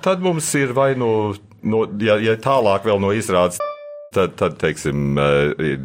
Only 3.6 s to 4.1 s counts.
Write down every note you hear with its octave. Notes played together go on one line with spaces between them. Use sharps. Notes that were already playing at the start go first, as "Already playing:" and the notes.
Already playing: D5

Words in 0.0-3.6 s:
tad mums ir vai nu. No, ja, ja tālāk vēl no izrādes,